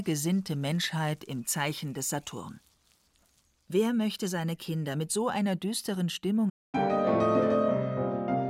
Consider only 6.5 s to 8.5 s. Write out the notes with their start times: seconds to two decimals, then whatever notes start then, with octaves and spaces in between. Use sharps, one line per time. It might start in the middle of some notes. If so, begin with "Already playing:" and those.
6.74 D3 G3 A#3 G5
6.90 D#5
7.04 A2 F3 A3 C4 D5
7.20 D#5
7.35 D3 A3 C4 D#5
7.42 D5
7.50 D#5
7.66 C3 G3 C4
7.97 A#2 G3 C4
8.28 C3 G3 A#3 F5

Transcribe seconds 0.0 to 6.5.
gesinnte Menschheit im Zeichen des Saturn. Wer möchte seine Kinder mit so einer düsteren Stimmung